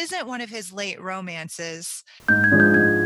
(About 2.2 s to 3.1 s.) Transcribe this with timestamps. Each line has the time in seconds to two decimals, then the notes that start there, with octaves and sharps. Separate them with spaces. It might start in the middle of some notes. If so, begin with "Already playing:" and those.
2.28 G#2 G6
2.44 G#6
2.51 F3 G#3 D4
2.60 G6
2.74 G#2 G#6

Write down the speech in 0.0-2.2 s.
isn't one of his late romances.